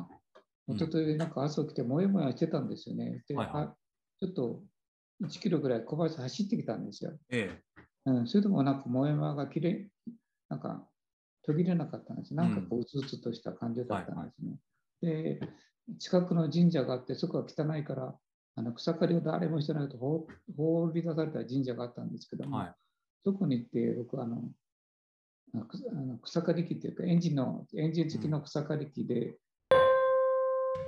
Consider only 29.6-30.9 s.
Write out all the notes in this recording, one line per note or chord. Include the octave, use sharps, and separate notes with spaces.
C5